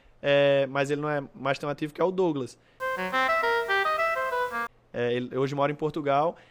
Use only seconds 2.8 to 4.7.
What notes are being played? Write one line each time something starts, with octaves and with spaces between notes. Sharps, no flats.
C5
F#3
C4
E5
A#4
G4
D#5
E5
C5
B4
A#3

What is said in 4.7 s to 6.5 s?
É, ele hoje mora em Portugal.